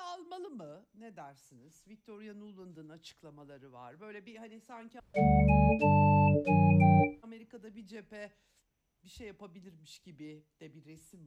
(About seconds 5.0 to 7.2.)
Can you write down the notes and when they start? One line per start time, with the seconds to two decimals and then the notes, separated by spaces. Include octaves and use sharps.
5.16 D2 D3 G3 F#5
5.48 G#5
5.81 G2 D3 G3 A5
6.47 G2 D#3 F#3 G#5
6.80 G5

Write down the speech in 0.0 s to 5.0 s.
almalı mı? Ne dersiniz? Victoria Nuland'ın açıklamaları var. Böyle bir hani sanki